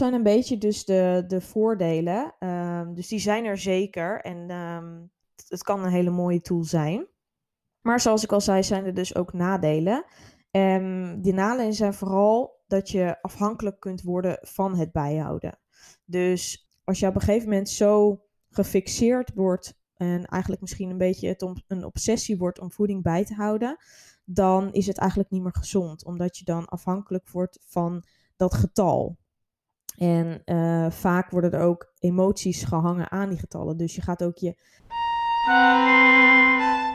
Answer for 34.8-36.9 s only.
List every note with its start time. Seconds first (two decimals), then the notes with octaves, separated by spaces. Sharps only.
34.92 A#5
35.48 C4 B4 F#5
35.86 C6
36.60 A5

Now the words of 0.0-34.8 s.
zijn een beetje dus de, de voordelen. Um, dus die zijn er zeker. En um, het kan een hele mooie tool zijn. Maar zoals ik al zei, zijn er dus ook nadelen. En die nadelen zijn vooral dat je afhankelijk kunt worden van het bijhouden. Dus als je op een gegeven moment zo gefixeerd wordt en eigenlijk misschien een beetje het om, een obsessie wordt om voeding bij te houden, dan is het eigenlijk niet meer gezond, omdat je dan afhankelijk wordt van dat getal. En uh, vaak worden er ook emoties gehangen aan die getallen. Dus je gaat ook je